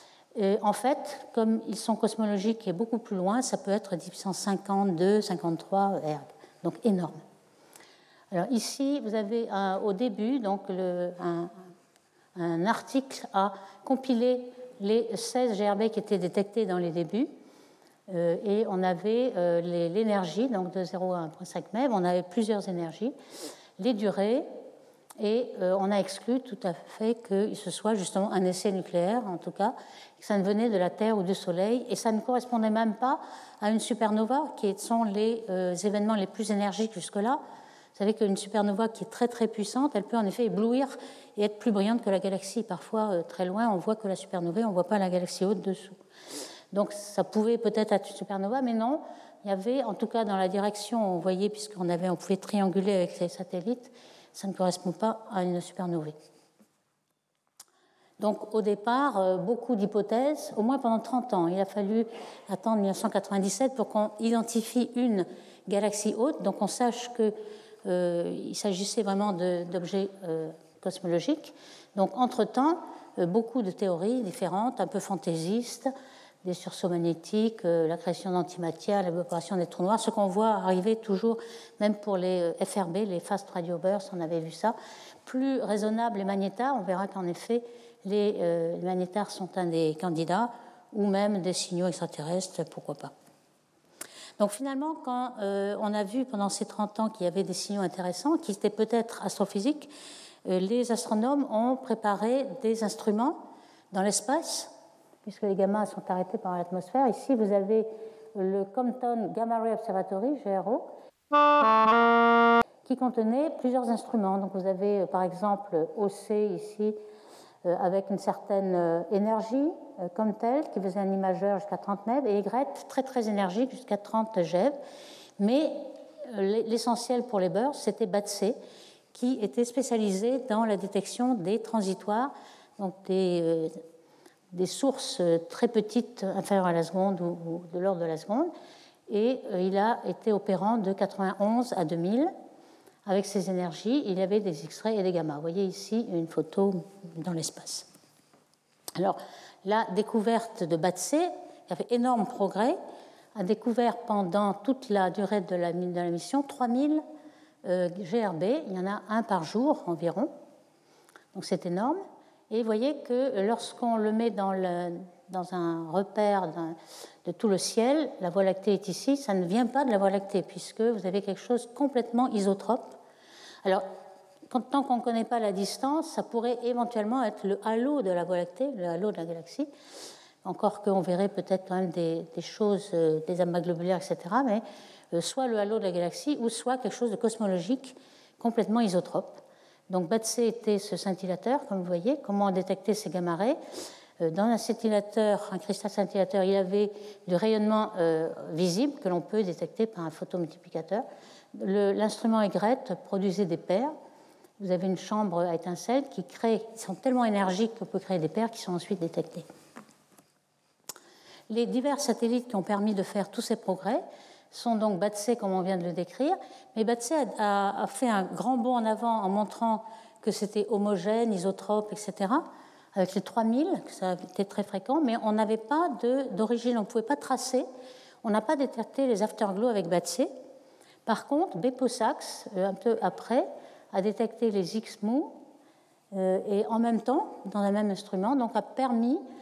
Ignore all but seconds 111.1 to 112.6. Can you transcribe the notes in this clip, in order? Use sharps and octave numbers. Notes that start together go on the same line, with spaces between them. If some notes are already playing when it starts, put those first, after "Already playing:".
D4
A3
A3
A#3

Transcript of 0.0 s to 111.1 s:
en fait, comme ils sont cosmologiques et beaucoup plus loin, ça peut être 10 puissance 52, 53 erg, donc énorme. Alors ici, vous avez au début donc un, article à compiler les 16 GRB qui étaient détectés dans les débuts. Euh, et on avait euh, l'énergie, donc de 0 à 1,5 MeV, on avait plusieurs énergies, les durées, et euh, on a exclu tout à fait que ce soit justement un essai nucléaire, en tout cas, que ça ne venait de la Terre ou du Soleil, et ça ne correspondait même pas à une supernova, qui sont les événements les plus énergiques jusque-là. Vous savez qu'une supernova qui est très très puissante, elle peut en effet éblouir et être plus brillante que la galaxie. Parfois, très loin, on voit que la supernova, on ne voit pas la galaxie haute dessous. Donc ça pouvait peut-être être une supernova, mais non. Il y avait, en tout cas dans la direction, on voyait, puisqu'on avait, on pouvait trianguler avec ces satellites, ça ne correspond pas à une supernovae. Donc au départ, euh, beaucoup d'hypothèses, au moins pendant 30 ans. Il a fallu attendre 1997 pour qu'on identifie une galaxie haute, donc on sache qu'il euh, s'agissait vraiment d'objets euh, cosmologique. Donc, entre-temps, beaucoup de théories différentes, un peu fantaisistes, des sursauts magnétiques, la création d'antimatière, l'évaporation des trous noirs, ce qu'on voit arriver toujours, même pour les FRB, les Fast Radio Bursts, on avait vu ça. Plus raisonnable les magnétars, on verra qu'en effet, les, les magnétars sont un des candidats, ou même des signaux extraterrestres, pourquoi pas. Donc finalement, quand euh, on a vu pendant ces 30 ans qu'il y avait des signaux intéressants, qui étaient peut-être astrophysiques, euh, les astronomes ont préparé des instruments dans l'espace, puisque les gammas sont arrêtés par l'atmosphère. Ici, vous avez le Compton Gamma Ray Observatory, GRO,